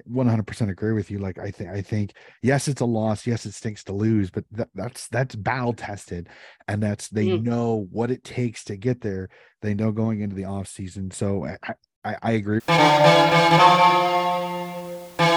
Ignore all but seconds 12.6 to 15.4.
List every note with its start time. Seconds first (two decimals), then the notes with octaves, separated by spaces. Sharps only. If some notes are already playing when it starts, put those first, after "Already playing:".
12.68 E3
12.78 D3
13.04 E3
13.32 E3
13.51 E3
13.58 F3
15.19 E3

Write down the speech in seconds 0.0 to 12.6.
100% agree with you. Like I think I think yes, it's a loss. Yes, it stinks to lose, but that, that's that's battle tested, and that's they mm. know what it takes to get there. They know going into the off season. So I, I, I, agree